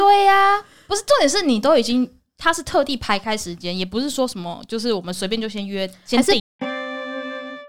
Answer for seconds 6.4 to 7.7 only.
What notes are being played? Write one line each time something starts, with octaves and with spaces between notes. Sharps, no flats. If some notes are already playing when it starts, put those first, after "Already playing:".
C4 D5